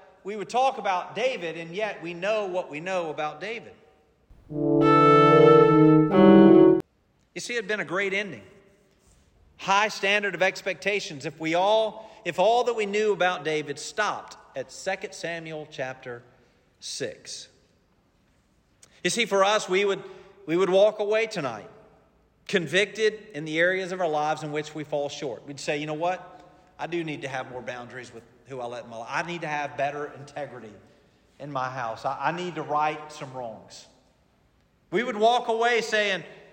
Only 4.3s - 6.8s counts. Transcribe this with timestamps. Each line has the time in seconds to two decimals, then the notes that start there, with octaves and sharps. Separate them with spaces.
4.52 D3 E3
4.82 A4
5.31 A#4
5.68 D#3
6.12 D3 D#3 F#3 G3 E4
6.49 F#4